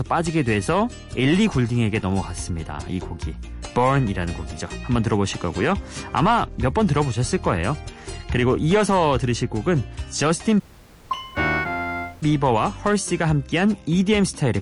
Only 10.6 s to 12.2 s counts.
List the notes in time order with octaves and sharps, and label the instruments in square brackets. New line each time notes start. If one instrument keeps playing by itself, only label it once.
[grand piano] C6 F#7
[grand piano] D#2 D4 E4 [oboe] F#4
[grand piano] F2 [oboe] F5